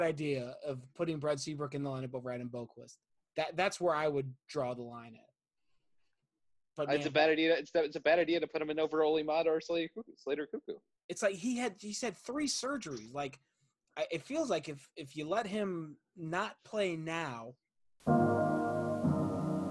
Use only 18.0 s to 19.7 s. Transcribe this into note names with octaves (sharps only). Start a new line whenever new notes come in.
G#1 G#2 D#3 A#3 F4
G#1 F#2 D#3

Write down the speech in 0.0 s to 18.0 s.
idea of putting Brad Seabrook in the lineup over Adam Boqvist. That that's where I would draw the line at. But it's a bad idea. It's, it's a bad idea to put him in over Olli Maatta or Slater Koekkoek. Slater Koekkoek. it's like he had he said three surgeries. Like I, it feels like if if you let him not play now,